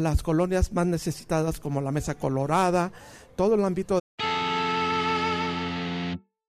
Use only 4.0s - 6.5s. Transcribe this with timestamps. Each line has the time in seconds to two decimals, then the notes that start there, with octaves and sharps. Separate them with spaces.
4.20 F2 G#4 A4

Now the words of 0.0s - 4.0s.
las colonias más necesitadas como la Mesa Colorada, todo el ámbito